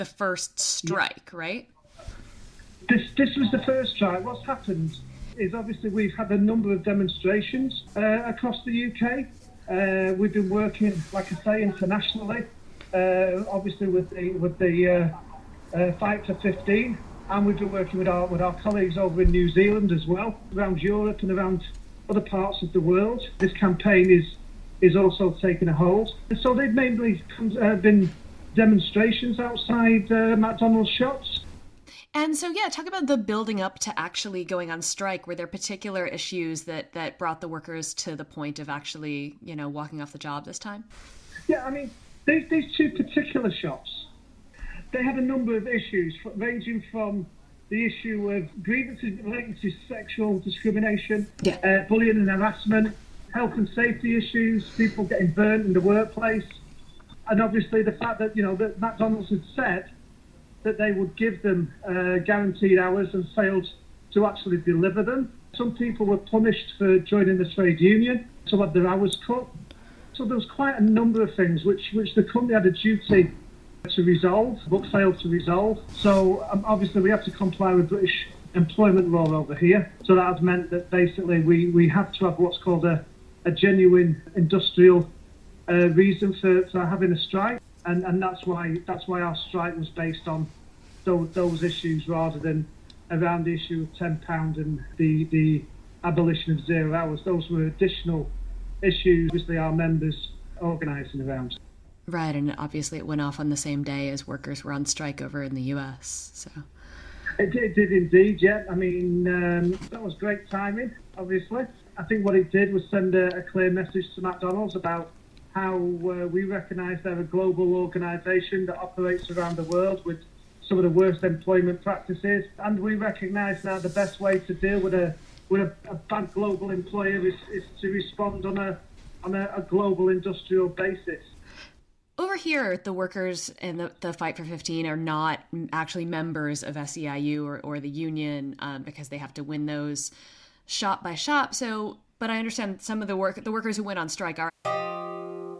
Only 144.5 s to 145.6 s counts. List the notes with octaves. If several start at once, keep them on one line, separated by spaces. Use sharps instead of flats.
F3 G4 D#5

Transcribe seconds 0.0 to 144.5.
first strike, right? This this was the first strike. What's happened is obviously we've had a number of demonstrations uh, across the UK. Uh, we've been working, like I say, internationally. Uh, obviously with the with the uh, uh, fight for 15, and we've been working with our with our colleagues over in New Zealand as well, around Europe and around other parts of the world. This campaign is is also taking a hold. So they've mainly uh, been demonstrations outside McDonald's shops. And so, yeah, talk about the building up to actually going on strike. Were there particular issues that, that brought the workers to the point of actually, you know, walking off the job this time? Yeah, I mean, these, these two particular shops, they had a number of issues, ranging from the issue of grievances relating to sexual discrimination, Yeah. uh, bullying and harassment, health and safety issues, people getting burnt in the workplace, and obviously the fact that, you know, that McDonald's had said that they would give them uh, guaranteed hours and failed to actually deliver them. Some people were punished for joining the trade union, some had their hours cut. So there was quite a number of things which, which the company had a duty to resolve, but failed to resolve. So um, obviously we have to comply with British employment law over here. So that has meant that basically we, we have to have what's called a, a genuine industrial uh, reason for, for having a strike. And, and that's why that's why our strike was based on those, those issues rather than around the issue of ten pound and the the abolition of zero hours. Those were additional issues, obviously our members organising around. Right, and obviously it went off on the same day as workers were on strike over in the US. So, It did, it did indeed, yeah. I mean, um, that was great timing, obviously. I think what it did was send a, a clear message to McDonald's about how uh, we recognise they're a global organisation that operates around the world with some of the worst employment practices, and we recognise now the best way to deal with a with a, a bad global employer is, is to respond on a on a, a global industrial basis. over here, the workers in the, the Fight for 15 are not actually members of SEIU or, or the union um, because they have to win those shop by shop. So, but I understand some of the work the workers who went on strike are